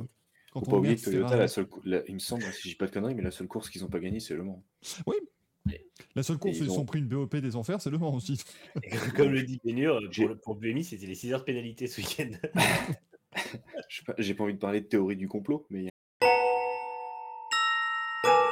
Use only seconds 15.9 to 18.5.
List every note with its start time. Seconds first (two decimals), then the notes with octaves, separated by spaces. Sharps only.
16.22 B4 F#5 A5 A#5
17.51 E6 A#6 F7
18.24 A#4 B4 G#5 A5 D6 E7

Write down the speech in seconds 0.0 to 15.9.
oui. Quand Faut on pas oublier Toyota, la seule, la- il me semble, si je dis pas de conneries, mais la seule course qu'ils ont pas gagnée, c'est Le Mans. La seule course où ils ont- ont pris une BOP des enfers, c'est Le Mans aussi. Comme le dit Bénur, J'ai- pour, pour Buemi, c'était les 6 heures de pénalité ce week-end. Je sais pas- J'ai pas envie de parler de théorie du complot, mais il y